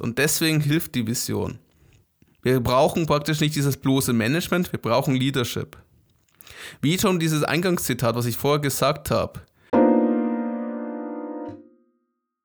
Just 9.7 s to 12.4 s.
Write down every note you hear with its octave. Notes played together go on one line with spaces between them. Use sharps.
A#3 B3 D4 D#4 F4 C5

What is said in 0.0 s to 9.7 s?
Und deswegen hilft die Vision. Wir brauchen praktisch nicht dieses bloße Management, wir brauchen Leadership. Wie schon dieses Eingangszitat, was ich vorher gesagt habe,